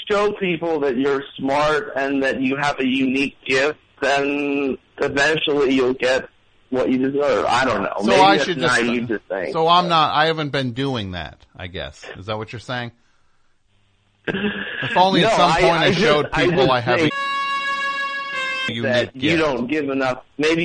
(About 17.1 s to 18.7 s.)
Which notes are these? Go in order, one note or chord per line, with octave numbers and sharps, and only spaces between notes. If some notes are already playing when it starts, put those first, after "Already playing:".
Already playing: C#5
C5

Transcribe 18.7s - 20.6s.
unique that You don't give enough. Maybe